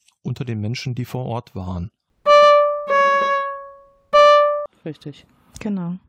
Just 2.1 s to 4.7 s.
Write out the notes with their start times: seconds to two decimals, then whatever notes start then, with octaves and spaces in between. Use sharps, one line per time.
2.27 D5
2.90 C#5
4.14 D5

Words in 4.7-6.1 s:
Richtig. Genau.